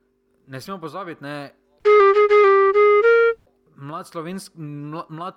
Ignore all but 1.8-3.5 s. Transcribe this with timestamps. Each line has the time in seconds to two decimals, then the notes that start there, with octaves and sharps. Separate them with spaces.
1.85 G#4
2.00 G4
2.15 G#4
2.29 G#4
2.44 G4
2.74 G#4
3.03 A#4